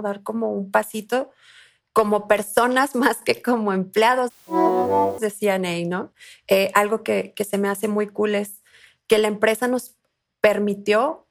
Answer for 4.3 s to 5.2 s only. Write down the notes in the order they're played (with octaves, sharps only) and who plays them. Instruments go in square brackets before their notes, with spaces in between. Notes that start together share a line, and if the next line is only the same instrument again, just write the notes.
[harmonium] F#3 E4
A#3
B3
G2
D4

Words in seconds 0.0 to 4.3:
Dar como un pasito como personas más que como empleados